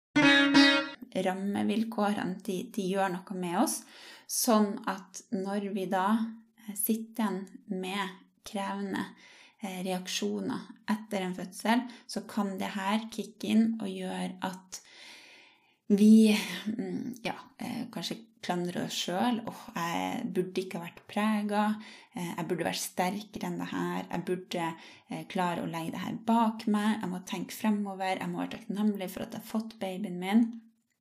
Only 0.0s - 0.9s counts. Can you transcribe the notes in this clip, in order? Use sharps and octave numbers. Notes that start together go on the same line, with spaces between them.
D4
C#4 D#4
C#4 D#4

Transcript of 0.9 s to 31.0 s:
rammevilkårene, de, de, gjør noe med oss. Sånn at når vi da eh, sitter igjen med krevende eh, reaksjoner etter en fødsel, så kan det her kicke inn og gjøre at vi mm, ja, kanskje klandrer oss sjøl. Oh, 'Jeg burde ikke ha vært prega. Eh, jeg burde vært sterkere enn det her.' 'Jeg burde eh, klare å legge det her bak meg.' 'Jeg må tenke fremover. Jeg må være takknemlig for at jeg har fått babyen min.'